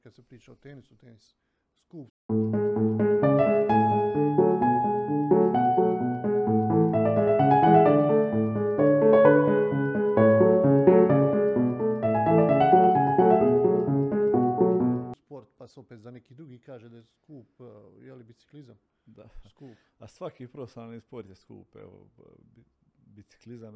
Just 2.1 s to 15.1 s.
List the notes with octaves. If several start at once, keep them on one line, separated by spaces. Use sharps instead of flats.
A2
G#3
A2
G#3
C#3 D5
E5
G#3
A2 G#5
G#3
D3
F#3 A3
B2 G#5
G#3
D3
F#3 A3
B2 F#5
F#3 A3
B2
G#3
A2
E3 A3
A2 E5
D5
G#3 E5
E5
C#3 F#5
G#5
E3 G#3 F#5
E5
D3 D5
A3
A2
G#3
D3 C#5
A3
C#5
D3 B4
G#3
C#3
G#3
A2 C#5
F#3 A3
C#3
F#3 A3
C#3 D5
G#3
B2
A3
A2 E5
G#5
E3 A3 E5
D5
C#3 E5
F#5
F#3 A3 F#5
F#5
C#3 G#5
G#5
F#3 A3 F#5
E5
B2 G#4
F#3 A3
C#3
G#3
B2 F#4
F#3 A3
B2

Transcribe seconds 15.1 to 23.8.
sport, pa se opet za neki drugi kaže da je skup, je li biciklizam? Da. Skup. A svaki profesionalni sport je skup, evo, biciklizam,